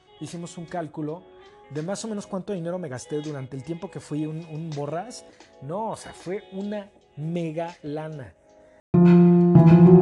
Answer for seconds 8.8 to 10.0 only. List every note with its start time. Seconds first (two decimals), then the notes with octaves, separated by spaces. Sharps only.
8.94 F3
9.55 E3
9.70 F3
9.85 F#3